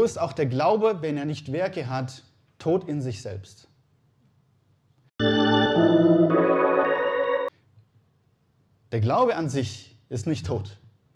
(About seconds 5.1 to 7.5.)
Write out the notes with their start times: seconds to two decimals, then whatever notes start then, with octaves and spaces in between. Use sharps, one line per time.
5.20 A2 D4 G4 A4 F#6 A6
5.76 E3 F3 D#4 E4
6.30 C#4 F#4 A4 B4 C#5 D#5
6.85 B4 C#5 A#5